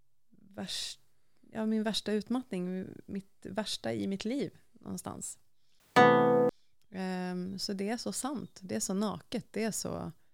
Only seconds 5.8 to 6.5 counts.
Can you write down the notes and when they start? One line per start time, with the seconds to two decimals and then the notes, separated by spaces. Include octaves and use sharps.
5.96 C3 E3 A3 B3